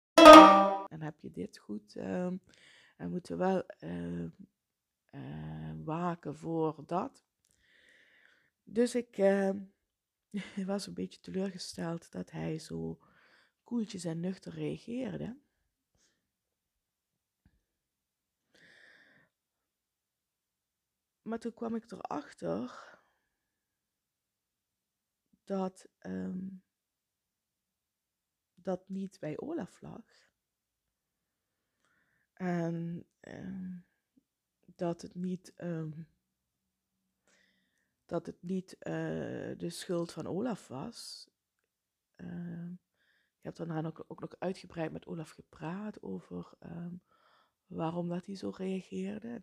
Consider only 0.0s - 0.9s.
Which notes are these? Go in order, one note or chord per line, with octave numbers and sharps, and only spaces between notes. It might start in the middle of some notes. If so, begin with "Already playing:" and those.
E4
D#4
G3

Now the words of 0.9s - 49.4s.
En heb je dit goed? Um, en moeten wel uh, uh, waken voor dat. Dus ik was een beetje teleurgesteld dat hij zo koeltjes en nuchter reageerde. maar toen kwam ik erachter dat ehm, dat niet bij Olaf lag. En ehm, dat het niet, ehm, dat het niet eh, de schuld van Olaf was. Uh, ik heb daarna ook, ook, nog uitgebreid met Olaf gepraat over waarom dat hij zo reageerde.